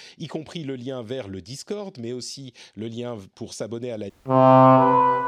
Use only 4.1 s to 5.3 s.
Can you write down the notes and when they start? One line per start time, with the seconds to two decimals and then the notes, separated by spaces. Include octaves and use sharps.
4.28 C3
4.79 B4